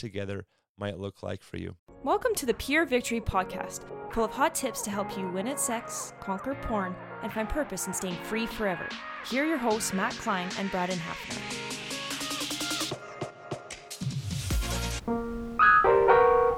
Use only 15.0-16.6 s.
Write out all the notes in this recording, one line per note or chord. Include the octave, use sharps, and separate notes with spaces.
A#3
D#6 E6 F#6 G#6
G4 A#4 C5 D5
A#4 B4 F#5 G5 C#6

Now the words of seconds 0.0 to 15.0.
together might look like for you. Welcome to the Pure Victory Podcast, full of hot tips to help you win at sex, conquer porn, and find purpose in staying free forever. Here are your hosts, Matt Cline and Braden Hafner.